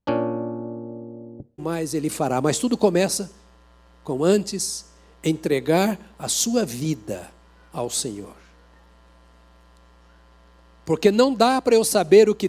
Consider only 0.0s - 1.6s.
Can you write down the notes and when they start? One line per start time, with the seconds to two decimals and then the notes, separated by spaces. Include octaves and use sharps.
0.07 A#2 C#4 D4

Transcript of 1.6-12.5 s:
mais ele fará. Mas tudo começa com antes entregar a sua vida ao Senhor. Porque não dá para eu saber o que